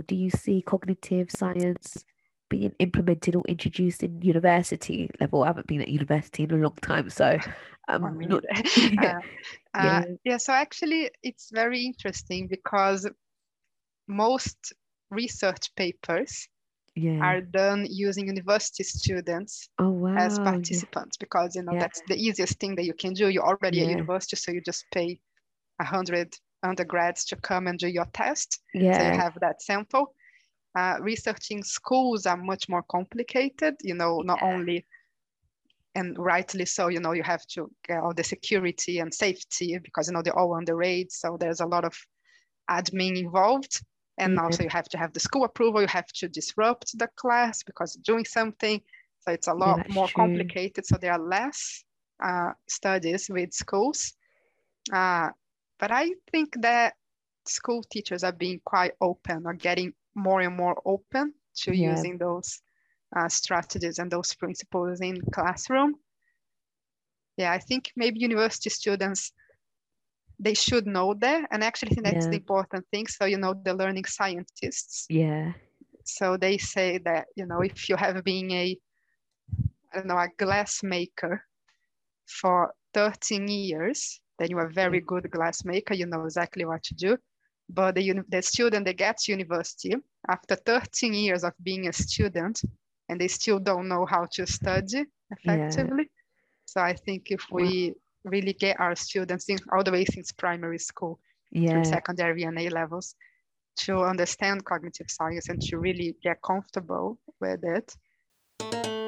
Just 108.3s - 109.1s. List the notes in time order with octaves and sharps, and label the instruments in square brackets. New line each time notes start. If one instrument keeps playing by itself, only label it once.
[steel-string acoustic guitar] A3
A#3
A3